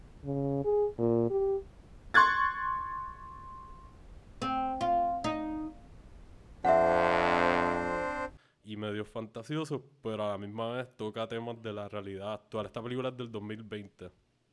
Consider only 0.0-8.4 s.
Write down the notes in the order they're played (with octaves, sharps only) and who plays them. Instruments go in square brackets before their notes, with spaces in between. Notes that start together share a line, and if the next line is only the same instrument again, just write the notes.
[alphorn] C#3
G#4
A#2
G4
[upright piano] C6 C#6 F#6 G#6 A6
[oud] C4
F4
D#4
[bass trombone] F2 [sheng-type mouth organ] C4 D4 C5 [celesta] E5 F#5